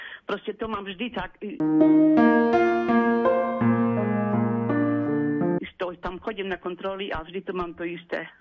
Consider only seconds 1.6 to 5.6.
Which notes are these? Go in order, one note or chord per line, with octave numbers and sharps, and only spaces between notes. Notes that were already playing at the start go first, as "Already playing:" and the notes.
Already playing: D#3
D#4
A#3
F4
A#3
C5
A#2
G#3
A#2
D4
D3
F3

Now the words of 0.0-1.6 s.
proste to mám vždy tak,